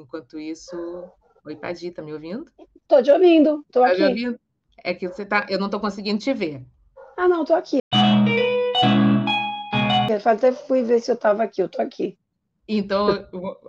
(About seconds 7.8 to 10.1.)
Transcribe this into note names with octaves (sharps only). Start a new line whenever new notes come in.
B2 G#3 D#4 F#5
E5
A#4
B4
F#5
B2 G#3 C#4 E4 E5
G#5
C#2 B2 G#3 G#5
F#5